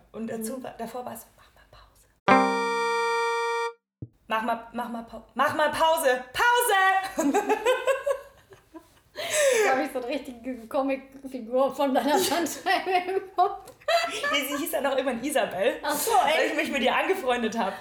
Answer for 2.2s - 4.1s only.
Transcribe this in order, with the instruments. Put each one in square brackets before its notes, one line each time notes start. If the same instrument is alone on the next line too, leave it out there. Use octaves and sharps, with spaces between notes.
[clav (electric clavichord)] G3 C4 [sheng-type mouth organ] A#4 D6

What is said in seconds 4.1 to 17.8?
Mach mal, mach mal, Pause. Mach mal Pause. Pause! Da habe ich so eine richtige Comicfigur von deiner Bandscheibe im Kopf. Nee, sie hieß dann auch irgendwann Isabel. Ach so, ey. Weil ich mich mit ihr angefreundet habe.